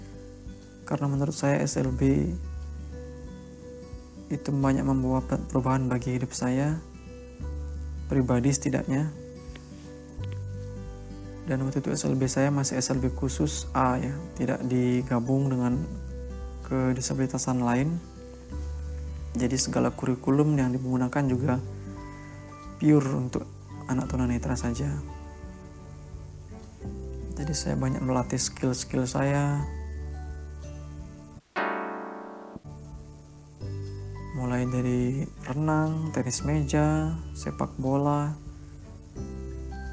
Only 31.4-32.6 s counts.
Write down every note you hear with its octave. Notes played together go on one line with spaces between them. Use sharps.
G3 A3 C#4 D#4 F4 F#4